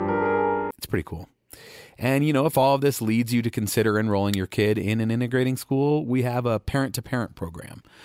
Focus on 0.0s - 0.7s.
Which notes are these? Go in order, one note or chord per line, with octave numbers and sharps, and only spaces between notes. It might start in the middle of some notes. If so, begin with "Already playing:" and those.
Already playing: G2 F3 G4
A#4
G#4
A#4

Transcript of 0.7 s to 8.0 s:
It's pretty cool. And, you know, if all of this leads you to consider enrolling your kid in an integrating school, we have a parent to parent program.